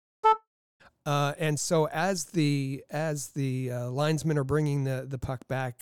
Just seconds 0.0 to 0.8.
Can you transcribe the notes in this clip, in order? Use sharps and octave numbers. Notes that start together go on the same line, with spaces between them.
A4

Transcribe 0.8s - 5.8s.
Uh, and so as the as the uh, linesmen are bringing the the puck back